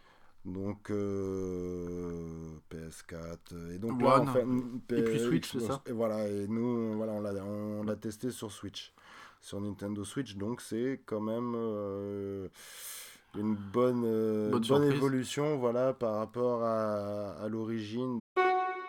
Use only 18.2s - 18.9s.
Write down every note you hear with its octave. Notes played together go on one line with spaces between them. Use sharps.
F#4